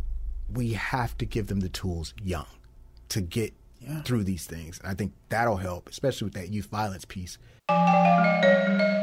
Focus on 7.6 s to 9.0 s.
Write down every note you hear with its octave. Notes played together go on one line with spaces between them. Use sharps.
F3 G#5
G5
F3
F5
G#3
D#5
G3 C#5
G3
D#5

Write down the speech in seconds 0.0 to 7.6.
we have to give them the tools young to get Yeah. through these things. And I think that'll help, especially with that youth violence piece,